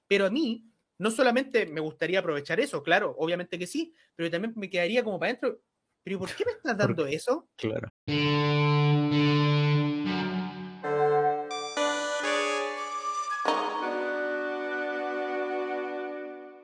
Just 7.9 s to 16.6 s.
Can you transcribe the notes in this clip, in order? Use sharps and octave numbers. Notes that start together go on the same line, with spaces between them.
D3
D3
F#2
D3 C5
F#5
D6
D4 B4 D5
G#4 C#5 D5
D6
G#6
G#3 D#4 C#6
B3 D4 F#4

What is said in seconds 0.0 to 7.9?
Pero a mí, no solamente me gustaría aprovechar eso, claro, obviamente que sí, pero también me quedaría como para adentro. ¿Pero por qué me estás dando eso? Claro.